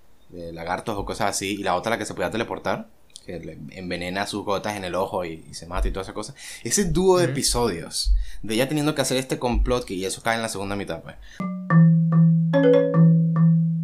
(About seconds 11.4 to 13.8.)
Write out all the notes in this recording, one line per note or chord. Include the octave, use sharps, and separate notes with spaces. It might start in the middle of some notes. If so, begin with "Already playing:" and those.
Already playing: F#3
E3
E3
C#4 C#5
B4
C#5
E3
E3